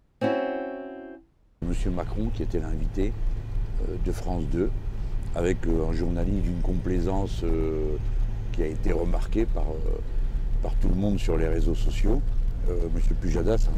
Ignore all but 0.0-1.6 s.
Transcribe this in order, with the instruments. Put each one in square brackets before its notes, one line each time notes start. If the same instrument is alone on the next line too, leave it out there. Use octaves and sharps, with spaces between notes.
[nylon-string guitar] C4 C#4 E4 F#4